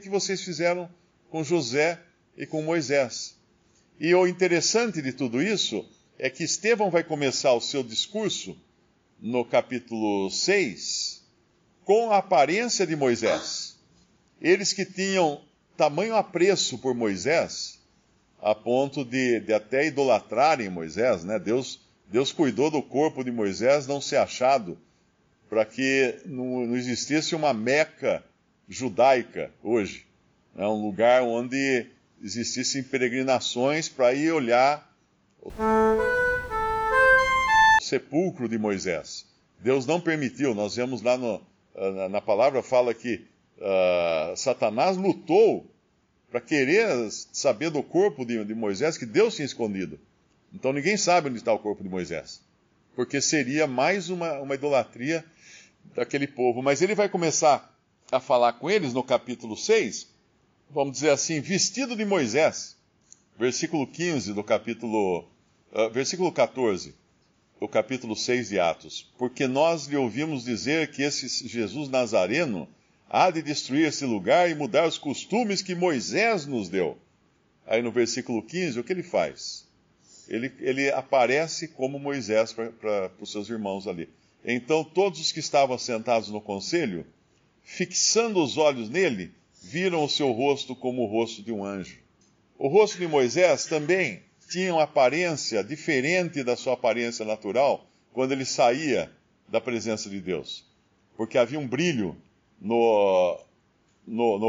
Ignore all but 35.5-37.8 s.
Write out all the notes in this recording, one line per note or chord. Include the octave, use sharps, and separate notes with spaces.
A3
B4
A4
C5
C6
A5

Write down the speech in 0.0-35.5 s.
que vocês fizeram com José e com Moisés. E o interessante de tudo isso é que Estevão vai começar o seu discurso no capítulo 6 com a aparência de Moisés. Eles que tinham tamanho apreço por Moisés, a ponto de, de até idolatrarem Moisés, né? Deus, Deus cuidou do corpo de Moisés não ser achado, para que não, não, existisse uma meca judaica hoje, né? um lugar onde existissem peregrinações para ir olhar o